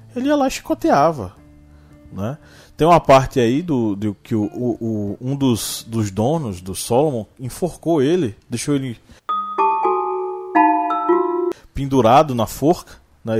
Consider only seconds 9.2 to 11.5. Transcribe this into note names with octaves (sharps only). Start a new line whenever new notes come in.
D#6
G4 A5 D6
F#4 A4 G#5
D#4 F5 A5 B5
E6
F4 F#4